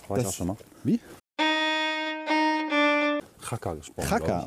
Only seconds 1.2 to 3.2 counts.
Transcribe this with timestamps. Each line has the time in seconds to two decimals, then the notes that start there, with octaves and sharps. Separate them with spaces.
1.38 D#4
2.27 D#4
2.70 D4